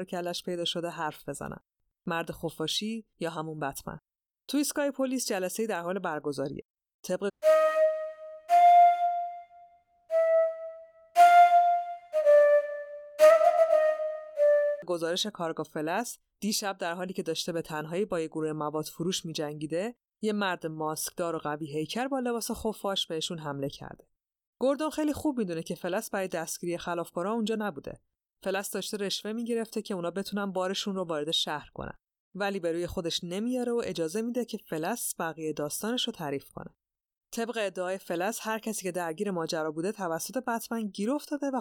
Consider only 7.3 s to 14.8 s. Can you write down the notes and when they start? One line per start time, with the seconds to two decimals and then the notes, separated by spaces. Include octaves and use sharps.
7.44 D#5
8.50 F5
10.11 E5
11.17 F5
12.14 D#5
12.24 D5
13.20 D#5
13.30 E5
13.44 F5
13.58 E5
13.71 D#5
14.37 D5